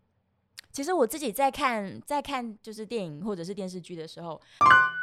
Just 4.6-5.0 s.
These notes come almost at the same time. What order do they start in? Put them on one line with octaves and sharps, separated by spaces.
D6 C6 F#6